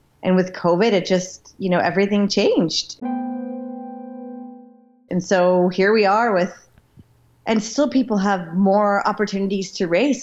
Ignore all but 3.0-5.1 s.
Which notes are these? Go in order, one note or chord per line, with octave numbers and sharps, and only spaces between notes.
A3 B3 B4 C5 G5